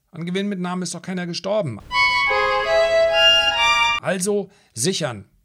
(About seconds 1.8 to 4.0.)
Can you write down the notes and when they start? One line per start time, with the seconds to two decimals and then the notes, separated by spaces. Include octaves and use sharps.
1.92 B5 C#6
2.28 G#4 C5
2.67 E5
3.11 G#5 F6
3.54 A#5 D6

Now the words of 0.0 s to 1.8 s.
an Gewinnmitnahmen ist doch keiner gestorben.